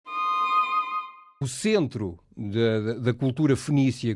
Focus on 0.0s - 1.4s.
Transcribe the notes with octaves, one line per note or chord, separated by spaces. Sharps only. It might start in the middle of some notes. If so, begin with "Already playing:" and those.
C6 D#6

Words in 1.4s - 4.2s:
o, centro da, da, cultura fenícia